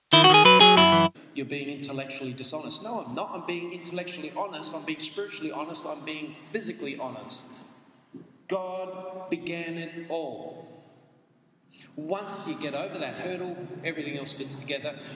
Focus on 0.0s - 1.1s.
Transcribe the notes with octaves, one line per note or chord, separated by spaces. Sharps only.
D#3 E4
F#4
D#3 G#4
F#3 B4
F#3 G#4
F#2 E4
E3